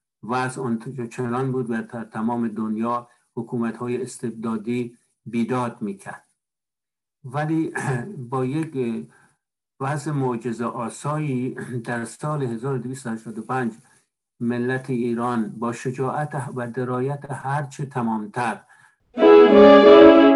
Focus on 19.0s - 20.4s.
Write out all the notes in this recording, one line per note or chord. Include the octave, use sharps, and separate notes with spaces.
B3 E4 G#4
G#3 C#4 G#4 D5
C#4 E4 G#4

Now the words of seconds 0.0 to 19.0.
وضع چنان بود و تمام دنیا حکومت های استبدادی بیداد می‌کرد. ولی با یک وضع معجزه آسایی در سال 1285 ملت ایران با شجاعت و درایت هرچه تمامتر